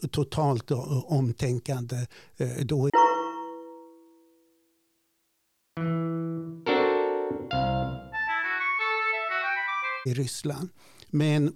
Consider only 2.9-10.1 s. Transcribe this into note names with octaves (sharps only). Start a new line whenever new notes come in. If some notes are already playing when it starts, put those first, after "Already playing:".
E4 B4 A#5 C#6
E3
C4 D4 F#4 A4 A#4
C2 F5
A5
E4
F#4
C#6
A4
A4
E5
F#4
G5
B5
D6
C5